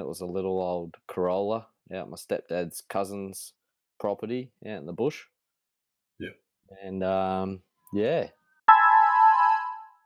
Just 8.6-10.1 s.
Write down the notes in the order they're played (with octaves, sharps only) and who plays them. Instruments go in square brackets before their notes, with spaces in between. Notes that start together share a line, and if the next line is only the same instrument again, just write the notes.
[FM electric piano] G#5 A5 B5 C6 E6 G#6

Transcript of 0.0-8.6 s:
It was a little old Corolla out my stepdad's cousin's property out in the bush. Yeah. And um, yeah,